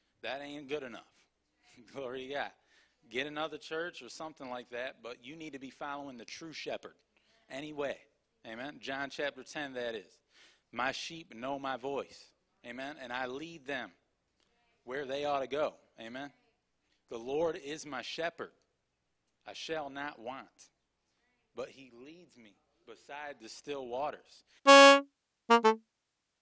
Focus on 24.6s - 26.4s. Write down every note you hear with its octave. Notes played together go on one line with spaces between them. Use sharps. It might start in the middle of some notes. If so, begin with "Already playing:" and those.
C#4
A#3
A3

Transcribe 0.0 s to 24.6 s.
That ain't good enough. Glory to God. Get another church or something like that, but you need to be following the true shepherd anyway. Amen. John chapter 10, that is. My sheep know my voice. Amen. And I lead them where they ought to go. Amen. The Lord is my shepherd. I shall not want. But he leads me beside the still waters.